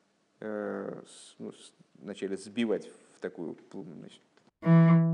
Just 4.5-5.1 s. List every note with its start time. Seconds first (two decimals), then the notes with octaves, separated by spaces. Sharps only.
4.64 E3